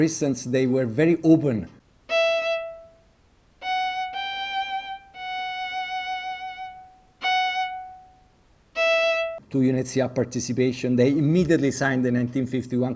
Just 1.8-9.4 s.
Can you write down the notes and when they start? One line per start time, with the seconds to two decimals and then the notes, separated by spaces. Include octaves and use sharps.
2.10 E5
3.63 F#5
4.15 G5
5.17 F#5
7.22 F#5
8.76 E5